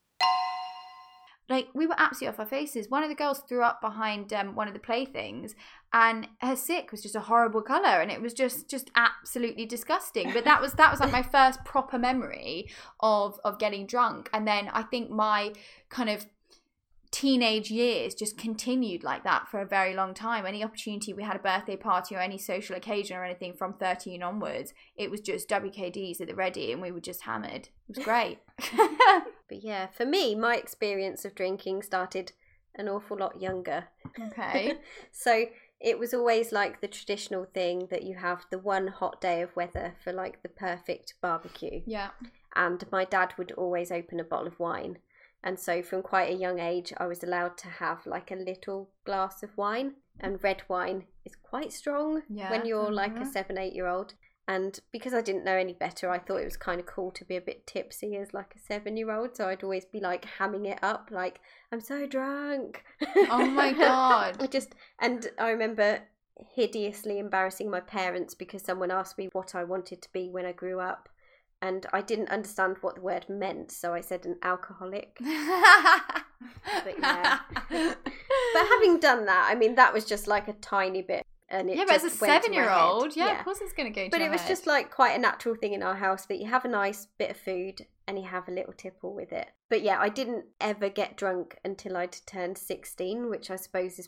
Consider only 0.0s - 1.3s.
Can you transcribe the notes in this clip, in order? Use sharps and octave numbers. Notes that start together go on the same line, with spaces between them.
F#5 A#5 C6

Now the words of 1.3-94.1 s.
Like we were absolutely off our faces. One of the girls threw up behind um, one of the playthings, and her sick was just a horrible color, and it was just just absolutely disgusting. But that was that was like my first proper memory of of getting drunk, and then I think my kind of teenage years just continued like that for a very long time. Any opportunity we had a birthday party or any social occasion or anything from 13 onwards, it was just WKDs at the ready and we were just hammered. It was great. But yeah, for me, my experience of drinking started an awful lot younger. okay. So it was always like the traditional thing that you have the one hot day of weather for like the perfect barbecue. Yeah. And my dad would always open a bottle of wine. And so from quite a young age, I was allowed to have like a little glass of wine. And red wine is quite strong Yeah. when you're like a Mhm. seven, eight year old. And because I didn't know any better, I thought it was kind of cool to be a bit tipsy as like a seven year old. So I'd always be like hamming it up, like, I'm so drunk. Oh my God. I just, and I remember hideously embarrassing my parents because someone asked me what I wanted to be when I grew up. And I didn't understand what the word meant. So I said an alcoholic. But yeah. But having done that, I mean, that was just like a tiny bit. And it yeah, but as a just went to my seven year old, head. yeah, of course it's going to go But it was head. just like quite a natural thing in our house that you have a nice bit of food and you have a little tipple with it. But yeah, I didn't ever get drunk until I'd turned 16, which I suppose is